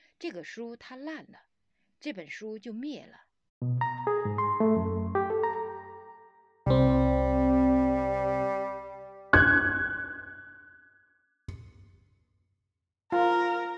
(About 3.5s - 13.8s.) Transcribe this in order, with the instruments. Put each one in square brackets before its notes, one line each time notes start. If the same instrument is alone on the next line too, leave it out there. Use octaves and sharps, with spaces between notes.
[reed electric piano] B2
A#5
G#4
G#2
C6
A3
F#2
G4
A4
A#5
[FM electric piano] C2 C4 [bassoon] G3
[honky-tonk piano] F#6 G#6
[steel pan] F4 [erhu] A#4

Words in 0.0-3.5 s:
这个书它烂了，这本书就灭了。